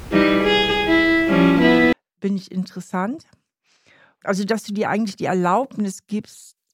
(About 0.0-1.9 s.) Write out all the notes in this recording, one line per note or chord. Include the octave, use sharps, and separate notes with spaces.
E3 G3 D#4
G#4
E4
F3 G3 C#4
B3 E4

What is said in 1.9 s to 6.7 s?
bin ich interessant. Also, dass du dir eigentlich die Erlaubnis gibst,